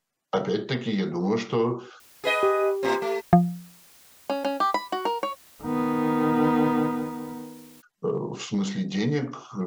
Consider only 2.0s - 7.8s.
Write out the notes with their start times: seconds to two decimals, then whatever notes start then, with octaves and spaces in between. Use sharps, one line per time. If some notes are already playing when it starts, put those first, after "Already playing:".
2.24 G#4 B4 D#5
2.43 G4
2.83 A2 C4
3.02 A3
3.33 F3
4.30 C#4
4.45 C#4
4.60 G4
4.74 B5
4.92 F#4
5.05 A#4
5.23 C#5
5.63 D#3 B3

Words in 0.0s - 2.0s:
опять-таки, я думаю, что э,